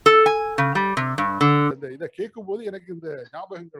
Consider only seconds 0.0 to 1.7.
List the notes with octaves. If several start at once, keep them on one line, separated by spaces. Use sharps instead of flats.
A4
G#5
C#3
G3
C3
G2
D3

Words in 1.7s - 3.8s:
இந்த இதை கேட்கும் போது எனக்கு இந்த ஞாபகங்கள்